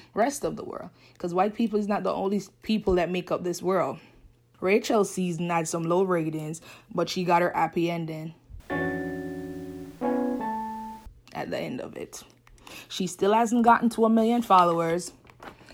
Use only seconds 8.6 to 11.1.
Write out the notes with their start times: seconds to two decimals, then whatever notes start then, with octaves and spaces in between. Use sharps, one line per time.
8.70 F2 E3 C#4 D4 F#4 A6
10.01 B3 C#4 E4 G#5
10.40 A3 A5